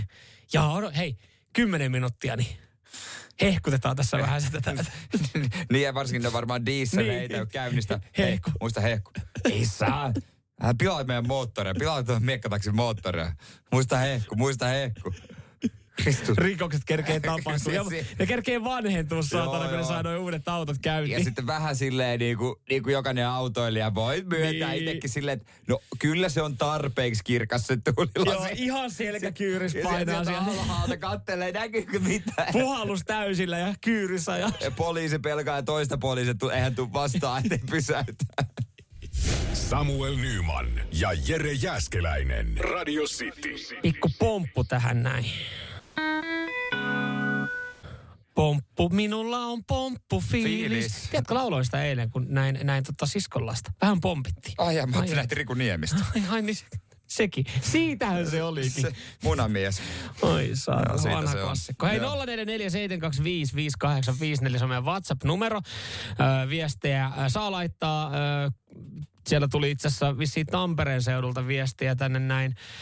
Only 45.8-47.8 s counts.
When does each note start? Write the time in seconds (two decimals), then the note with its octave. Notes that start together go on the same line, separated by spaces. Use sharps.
45.98 D#4
46.22 E4
46.48 B4
46.72 C#3 G#3 B3 B4